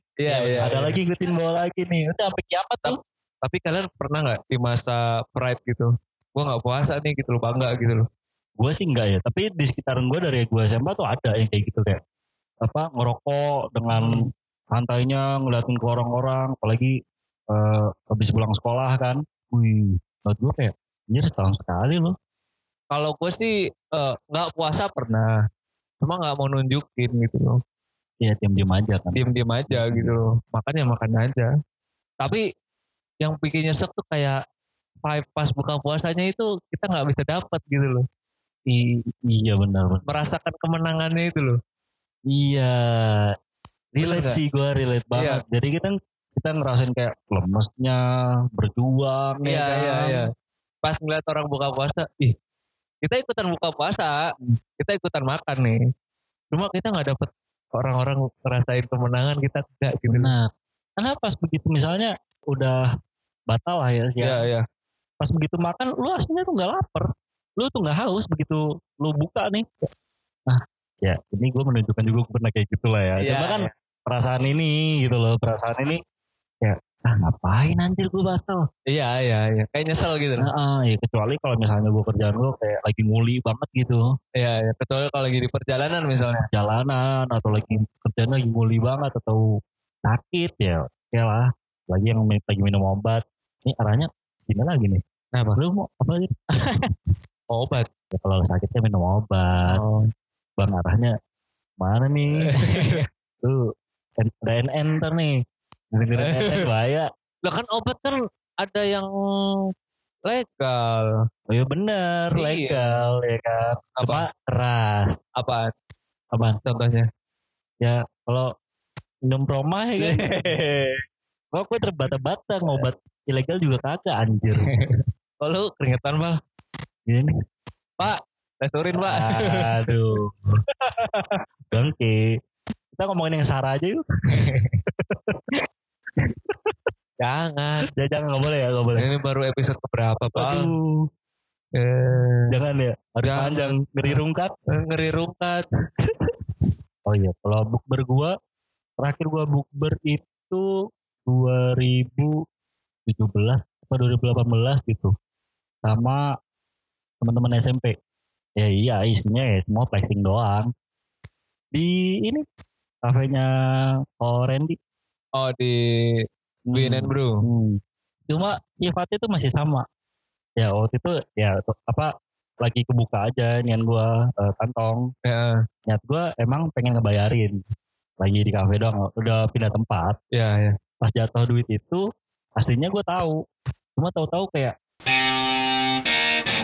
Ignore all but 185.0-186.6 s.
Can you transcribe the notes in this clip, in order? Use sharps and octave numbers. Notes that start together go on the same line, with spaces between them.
C3
A#3 D#4
D#2 A2